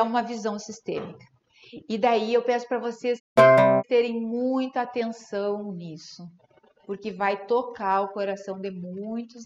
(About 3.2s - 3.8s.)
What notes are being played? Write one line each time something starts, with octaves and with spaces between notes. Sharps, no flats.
C3 C4 C5
G3